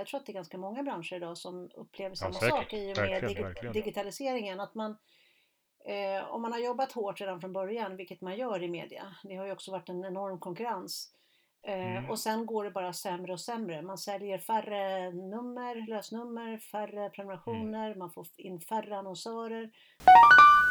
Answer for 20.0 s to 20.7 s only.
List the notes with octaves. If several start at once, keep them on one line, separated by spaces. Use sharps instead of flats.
F#5
A#5
D6
F#6
D6